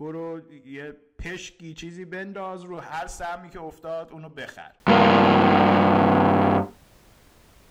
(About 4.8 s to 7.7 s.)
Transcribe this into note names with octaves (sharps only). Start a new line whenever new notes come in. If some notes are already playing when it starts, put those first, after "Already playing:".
G2 A#3